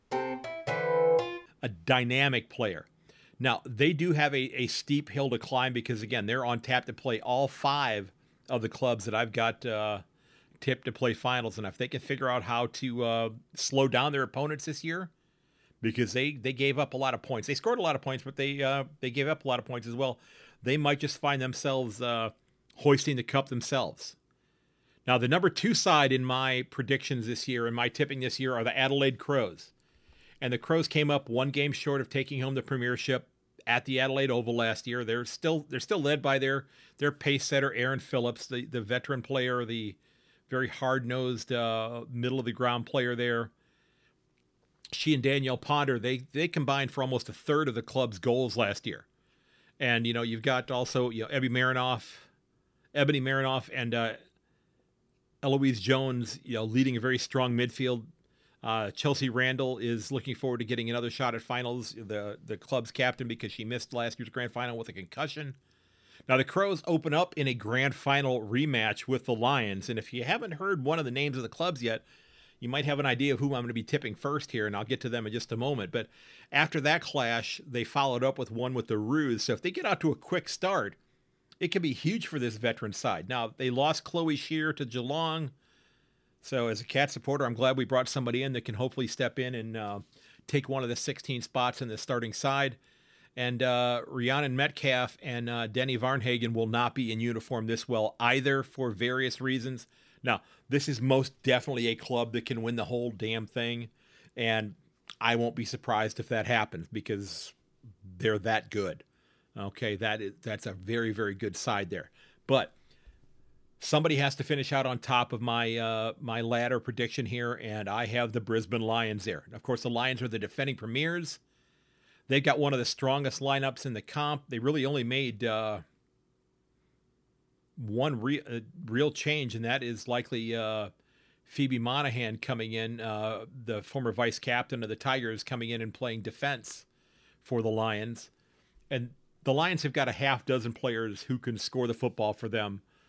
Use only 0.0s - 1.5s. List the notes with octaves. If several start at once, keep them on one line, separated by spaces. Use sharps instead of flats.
C3 C4 A4
E4
D3 E3 B4 C5
F4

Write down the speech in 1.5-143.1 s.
a dynamic player. Now, they do have a, a steep hill to climb because, again, they're on tap to play all five of the clubs that I've got uh, tipped to play finals. And if they can figure out how to uh, slow down their opponents this year, because they, they gave up a lot of points. They scored a lot of points, but they uh, they gave up a lot of points as well. They might just find themselves uh, hoisting the cup themselves. Now, the number two side in my predictions this year and my tipping this year are the Adelaide Crows. And the Crows came up one game short of taking home the premiership at the Adelaide Oval last year. They're still they're still led by their their pace setter Erin Phillips, the the veteran player, the very hard nosed uh, middle of the ground player there. She and Danielle Ponter they they combined for almost a third of the club's goals last year, and you know you've got also you know Ebby Marinoff, Ebony Marinoff, and uh, Eloise Jones, you know, leading a very strong midfield. Uh, Chelsea Randall is looking forward to getting another shot at finals. The the club's captain because she missed last year's grand final with a concussion. Now the Crows open up in a grand final rematch with the Lions, and if you haven't heard one of the names of the clubs yet, you might have an idea of who I'm going to be tipping first here, and I'll get to them in just a moment. But after that clash, they followed up with one with the Roos. So if they get out to a quick start, it could be huge for this veteran side. Now, they lost Chloe Scheer to Geelong. So, as a cat supporter, I'm glad we brought somebody in that can hopefully step in and uh, take one of the 16 spots in the starting side. And uh, Rhiannon Metcalfe and uh, Deni Varnhagen will not be in uniform this well either for various reasons. Now, this is most definitely a club that can win the whole damn thing. And I won't be surprised if that happens because they're that good. Okay, that is that's a very very good side there. But somebody has to finish out on top of my uh, my ladder prediction here, and I have the Brisbane Lions there. of course, the Lions are the defending premiers. They've got one of the strongest lineups in the comp. They really only made uh, one re- uh, real change, and that is likely uh, Phoebe Monahan coming in, uh, the former vice captain of the Tigers, coming in and playing defense for the Lions. And the Lions have got a half dozen players who can score the football for them.